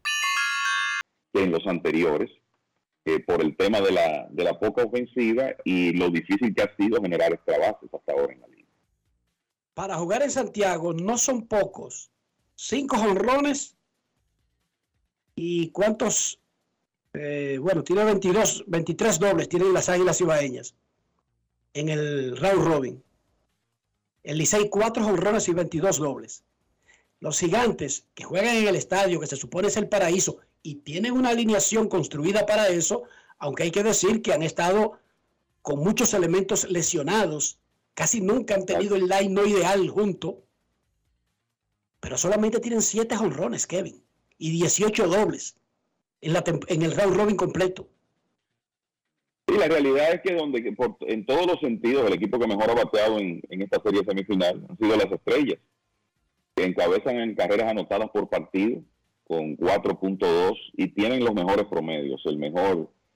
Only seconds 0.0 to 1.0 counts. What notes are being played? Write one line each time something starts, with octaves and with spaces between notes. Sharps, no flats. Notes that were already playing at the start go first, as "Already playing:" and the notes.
D6 A6 D#7 F7 F#7
C#6 C7
D6 F6 G#6
G6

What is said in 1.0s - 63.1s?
que en los anteriores, eh, por el tema de la, de la poca ofensiva y lo difícil que ha sido generar extra bases hasta ahora en la liga. para jugar en Santiago no son pocos. Cinco jonrones y cuántos Eh, bueno, tiene 22, 23 dobles, tienen las Águilas Ibaeñas en el round robin. El Licey 4 jonrones y 22 dobles. Los gigantes que juegan en el estadio, que se supone es el paraíso, y tienen una alineación construida para eso, aunque hay que decir que han estado con muchos elementos lesionados, casi nunca han tenido el line no ideal junto, pero solamente tienen 7 jonrones, Kevin, y 18 dobles en, la en el round robin completo. La realidad es que donde por- en todos los sentidos el equipo que mejor ha bateado en, en esta serie semifinal han sido las estrellas, que encabezan en carreras anotadas por partido con 4.2 y tienen los mejores promedios, el mejor